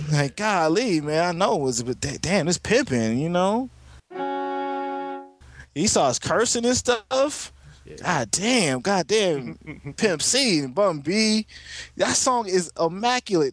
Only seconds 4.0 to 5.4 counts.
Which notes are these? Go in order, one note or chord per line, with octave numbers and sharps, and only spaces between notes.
C#4 F#4